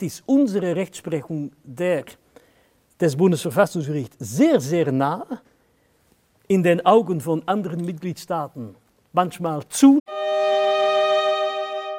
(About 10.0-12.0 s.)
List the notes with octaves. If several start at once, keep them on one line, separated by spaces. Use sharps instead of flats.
G4 D#5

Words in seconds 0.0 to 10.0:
ist unsere Rechtsprechung der, des Bundesverfassungsgerichts sehr, sehr nah, in den Augen von anderen Mitgliedstaaten manchmal zu